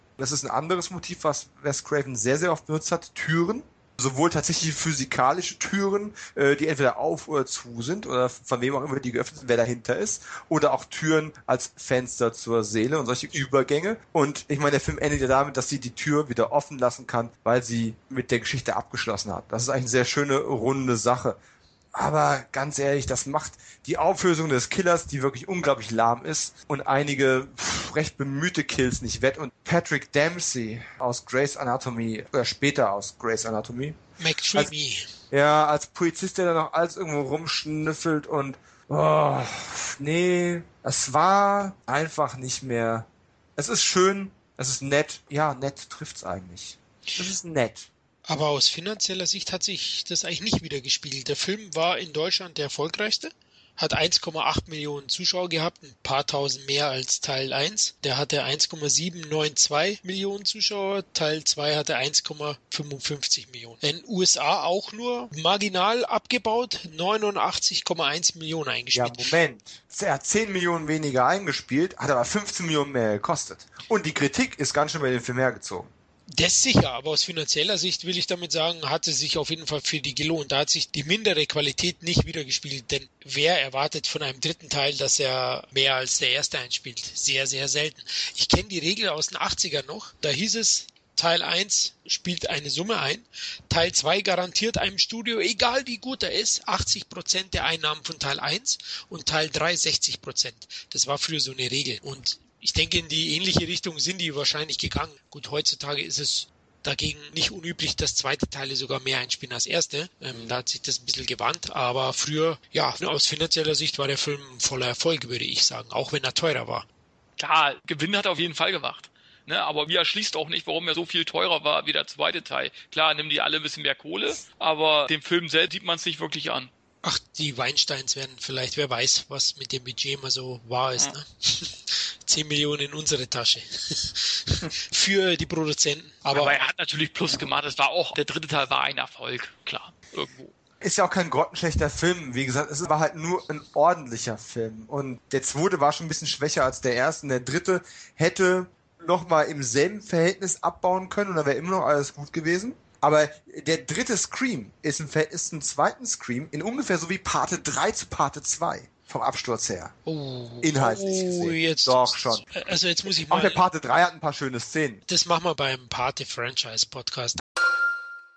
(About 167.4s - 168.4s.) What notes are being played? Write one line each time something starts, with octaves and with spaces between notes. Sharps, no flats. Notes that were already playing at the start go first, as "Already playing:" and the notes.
F6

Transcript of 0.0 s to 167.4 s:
Das ist ein anderes Motiv, was Wes Craven sehr, sehr oft benutzt hat. Türen sowohl tatsächlich physikalische Türen, äh, die entweder auf oder zu sind oder von wem auch immer die geöffnet sind, wer dahinter ist, oder auch Türen als Fenster zur Seele und solche Übergänge. Und ich meine, der Film endet ja damit, dass sie die Tür wieder offen lassen kann, weil sie mit der Geschichte abgeschlossen hat. Das ist eigentlich eine sehr schöne, runde Sache. Aber ganz ehrlich, das macht die Auflösung des Killers, die wirklich unglaublich lahm ist, und einige pff, recht bemühte Kills nicht wett. Und Patrick Dempsey aus Grace Anatomy, oder später aus Grace Anatomy. McDreamy. Ja, als Polizist, der da noch alles irgendwo rumschnüffelt und oh, nee, es war einfach nicht mehr. Es ist schön, es ist nett. Ja, nett trifft's eigentlich. Es ist nett. Aber aus finanzieller Sicht hat sich das eigentlich nicht wieder gespiegelt. Der Film war in Deutschland der erfolgreichste, hat 1,8 Millionen Zuschauer gehabt, ein paar tausend mehr als Teil 1. Der hatte 1,792 Millionen Zuschauer, Teil 2 hatte 1,55 Millionen. In USA auch nur marginal abgebaut, 89,1 Millionen eingespielt. Ja, Moment. Er hat 10 Millionen weniger eingespielt, hat aber 15 Millionen mehr gekostet. Und die Kritik ist ganz schön bei den Film hergezogen. Das sicher, aber aus finanzieller Sicht will ich damit sagen, hat es sich auf jeden Fall für die gelohnt. Da hat sich die mindere Qualität nicht wiedergespielt, denn wer erwartet von einem dritten Teil, dass er mehr als der erste einspielt? Sehr, sehr selten. Ich kenne die Regel aus den 80ern noch. Da hieß es, Teil 1 spielt eine Summe ein. Teil 2 garantiert einem Studio, egal wie gut er ist, 80 Prozent der Einnahmen von Teil 1 und Teil 3 60%. Prozent. Das war früher so eine Regel. Und ich denke, in die ähnliche Richtung sind die wahrscheinlich gegangen. Gut, heutzutage ist es dagegen nicht unüblich, dass zweite Teile sogar mehr einspielen als erste. Ähm, da hat sich das ein bisschen gewandt, aber früher, ja, aus finanzieller Sicht war der Film voller Erfolg, würde ich sagen, auch wenn er teurer war. Klar, Gewinn hat er auf jeden Fall gemacht. Ne, aber wie erschließt auch nicht, warum er so viel teurer war wie der zweite Teil. Klar, nehmen die alle ein bisschen mehr Kohle, aber dem Film selbst sieht man es nicht wirklich an. Ach, die Weinsteins werden vielleicht, wer weiß, was mit dem Budget immer so wahr ist. Ja. Ne? 10 Millionen in unsere Tasche. Für die Produzenten. Aber, Aber, er hat natürlich Plus gemacht. Es war auch, der dritte Teil war ein Erfolg, klar, irgendwo. Ist ja auch kein grottenschlechter Film. Wie gesagt, es war halt nur ein ordentlicher Film. Und der zweite war schon ein bisschen schwächer als der erste. Und der dritte hätte nochmal im selben Verhältnis abbauen können und da wäre immer noch alles gut gewesen. Aber der dritte Scream ist im Verhältnis zum zweiten Scream in ungefähr so wie Parte 3 zu Parte 2 vom Absturz her. Oh, Inhaltlich oh, gesehen. jetzt, Doch, schon. Also jetzt muss ich Auch mal. der Parte 3 hat ein paar schöne Szenen. Das machen wir beim Party-Franchise-Podcast.